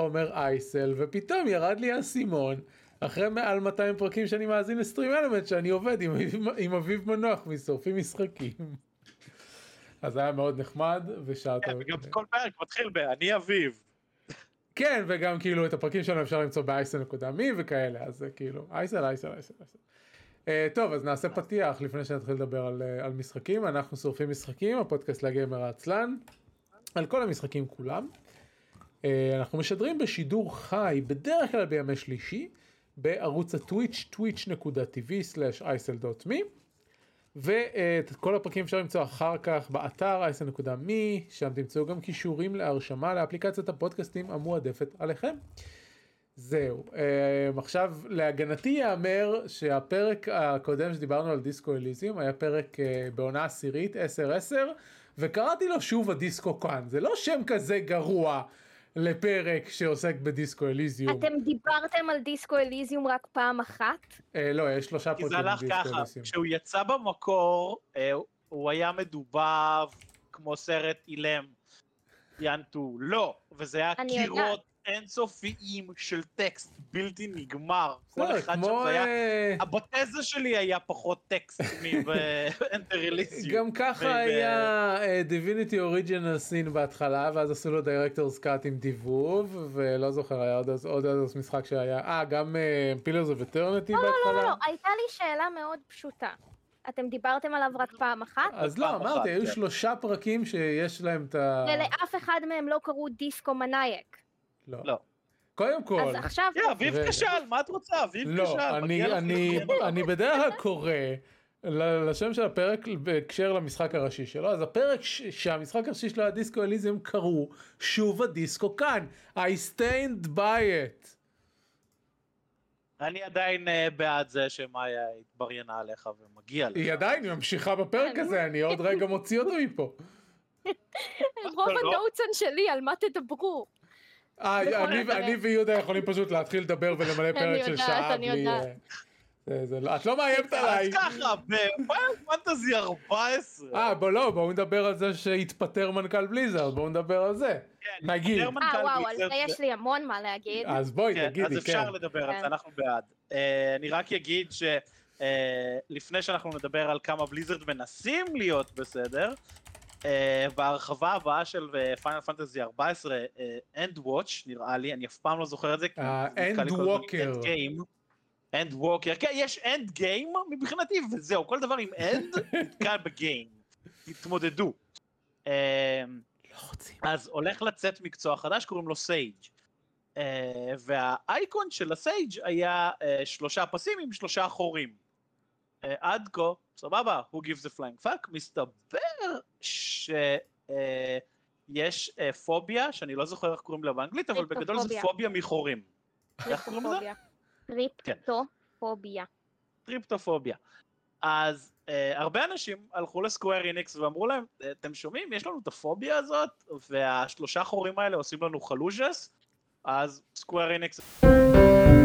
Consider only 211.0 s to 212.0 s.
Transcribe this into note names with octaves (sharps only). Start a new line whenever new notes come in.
C#3 C4
C3 G3
B2 D3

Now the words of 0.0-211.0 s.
אומר אייסל ופתאום ירד לי האסימון אחרי מעל 200 פרקים שאני מאזין לסטרים אלמנט שאני עובד עם, עם אביב מנוח משורפים משחקים. אז היה מאוד נחמד ושעה כן. וגם כל פרק מתחיל ב"אני אביב". כן וגם כאילו את הפרקים שלנו אפשר למצוא באייסל.מי וכאלה אז זה כאילו אייסל אייסל אייסל אייסל. Uh, טוב אז נעשה פתיח לפני שנתחיל לדבר על, uh, על משחקים אנחנו שורפים משחקים הפודקאסט לגמר העצלן על כל המשחקים כולם. Uh, אנחנו משדרים בשידור חי בדרך כלל בימי שלישי בערוץ הטוויץ' twitch.tv/isl.me ואת כל הפרקים אפשר למצוא אחר כך באתר isl.me שם תמצאו גם קישורים להרשמה לאפליקציית הפודקאסטים המועדפת עליכם. זהו. um, עכשיו להגנתי ייאמר שהפרק הקודם שדיברנו על דיסקו אליזיום היה פרק uh, בעונה עשירית 10-10 וקראתי לו שוב הדיסקו כאן. זה לא שם כזה גרוע לפרק שעוסק בדיסקו אליזיום. אתם דיברתם על דיסקו אליזיום רק פעם אחת? אה, לא יש שלושה כי פרקים זה הלך בדיסקו ככה, אליזיום. כשהוא יצא במקור, אה, הוא היה מדובב כמו סרט אילם, ינטו, לא, וזה היה. קירות אינסופיים של טקסט בלתי נגמר, כל בסדר, אחד שם היה, אה, הבתזה שלי היה פחות טקסט Elysium. גם ככה היה אה, דיביניטי אוריג'ינל סין בהתחלה ואז עשו לו דירקטורס קאט עם דיבוב ולא זוכר היה עוד אז משחק שהיה אה גם פילרס אוף אטרניטי לא, לא, בהתחלה. לא, הייתה לי שאלה מאוד פשוטה. אתם דיברתם עליו רק פעם אחת? אז לא אמרתי היו כן. שלושה פרקים שיש להם את ה... ולאף אחד מהם לא קראו דיסקו מנייק. לא. לא. קודם כל. אז עכשיו... כן, אביב. כשל, מה את רוצה? אביב כשל. לא, אני, אני. אני בדרך כלל קורא ל- לשם של הפרק בהקשר למשחק הראשי שלו, אז הפרק ש- שהמשחק הראשי שלו היה דיסקו אליזם קראו שוב הדיסקו כאן, I stand by it. אני עדיין אה, בעד זה שמאיה התבריינה עליך ומגיע לך. היא עדיין ממשיכה בפרק כן. הזה, אני עוד רגע מוציא אותו מפה. רוב לא. הנוטסון שלי, על מה תדברו? אה, אני- ויהודה יכולים פשוט להתחיל לדבר ולמלא פרק של שעה אני בלי... יודעת. אה, לא- את לא מאיימת אז עליי. ככה, בפיינל פנטזי 14. אה, בוא לא, בואו נדבר על זה שהתפטר מנכ"ל בליזרד, בואו נדבר על זה. כן, נגיד. התפטר מנכ"ל אה, וואו, על זה יש לי המון מה להגיד. אז בואי כן, תגידי, אז אפשר כן. לדבר על כן. זה, אנחנו בעד. אה, אני רק אגיד שלפני שאנחנו נדבר על כמה בליזרד מנסים להיות בסדר, בהרחבה הבאה של Final Fantasy 14, Endwatch נראה לי, אני אף פעם לא זוכר את זה. אה. End Game. Endwalker, כן, יש Endgame מבחינתי, וזהו, כל דבר עם end נתקע ב game. תתמודדו. אה, לא רוצים. אז הולך לצאת מקצוע חדש, קוראים לו Sage. אה, והאייקון של ה Sage היה אה, שלושה פסים עם שלושה חורים. אה, עד כה, סבבה, who gives a flying fuck, מסתבר שיש אה, פוביה, שאני לא זוכר איך קוראים לה באנגלית, אבל בגדול זה. פוביה מחורים. איך קוראים לזה? טריפטופוביה. טריפטופוביה. אז אה, הרבה אנשים הלכו ל Square Enix ואמרו להם, אתם שומעים, יש לנו את הפוביה הזאת, והשלושה חורים האלה עושים לנו חלוז'ס, אז סקוויר איניקס